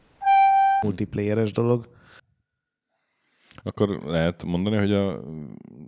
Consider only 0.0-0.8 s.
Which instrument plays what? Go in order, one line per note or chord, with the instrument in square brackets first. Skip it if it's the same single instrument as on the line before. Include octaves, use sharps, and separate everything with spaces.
[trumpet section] G5